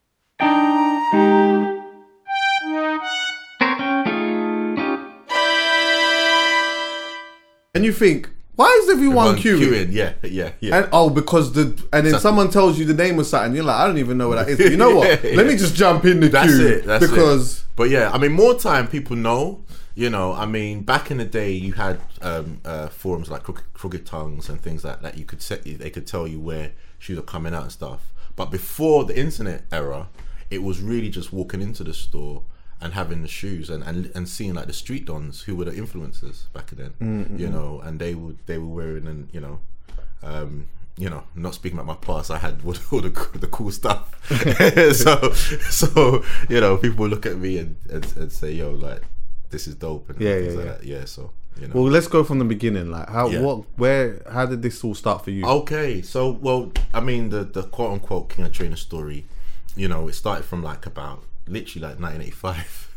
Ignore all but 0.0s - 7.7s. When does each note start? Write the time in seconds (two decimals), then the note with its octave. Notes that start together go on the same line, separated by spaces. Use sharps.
0.41 D4 D#4 G5 A#5
1.13 G#3 D#4 G4
2.28 G5
2.63 D#4
3.00 F#5
3.61 B3 C4 A#4 C5 C#5
3.79 C#4 G5
4.06 A3 D#4 F4 G#4 A4
4.77 C#4 D#4 F4 G4
5.30 E4 D5 B5 G6